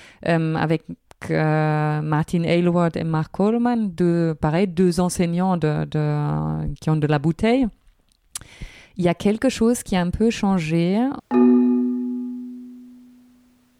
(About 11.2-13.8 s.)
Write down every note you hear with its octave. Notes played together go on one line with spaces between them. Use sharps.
B3 F#4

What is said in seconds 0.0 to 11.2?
euh, avec euh, Martin Aylward et Mark Coleman, deux, pareil, deux enseignants de, de, qui ont de la bouteille. Il y a quelque chose qui a un peu changé